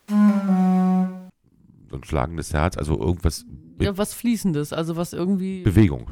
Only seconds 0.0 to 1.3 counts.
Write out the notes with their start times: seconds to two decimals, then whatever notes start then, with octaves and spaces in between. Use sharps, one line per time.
0.08 G#3
0.28 G3
0.48 F#3